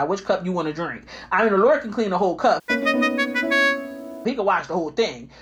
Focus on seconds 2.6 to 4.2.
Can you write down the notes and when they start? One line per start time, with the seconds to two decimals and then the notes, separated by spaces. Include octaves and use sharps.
2.69 A#3 C#4 B4
2.82 C#4 D#5
2.94 B3 D#4
3.02 D#5
3.18 C#5
3.35 B4
3.42 C#4 E4
3.51 C#5